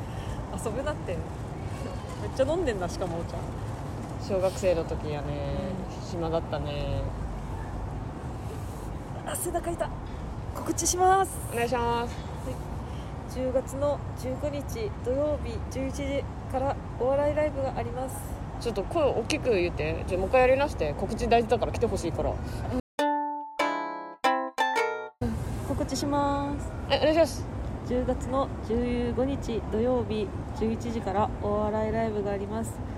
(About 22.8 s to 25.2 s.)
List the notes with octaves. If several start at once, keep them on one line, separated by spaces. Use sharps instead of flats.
D4
F3 G#3 D4 E4
C4 E4
C4 A5
B2 A4 A#4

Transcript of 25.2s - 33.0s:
告知します。はいお願いします。10月の15日土曜日11時からお笑いライブがあります。